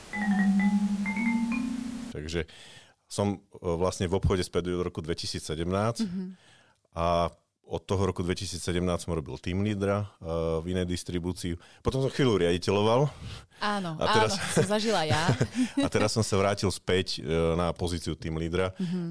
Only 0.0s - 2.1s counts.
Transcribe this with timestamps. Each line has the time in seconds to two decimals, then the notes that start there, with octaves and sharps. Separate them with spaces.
0.13 G#3
0.22 G3
0.31 F#3
0.39 G3
0.60 G#3
1.06 A3
1.17 A#3
1.26 A3
1.52 C4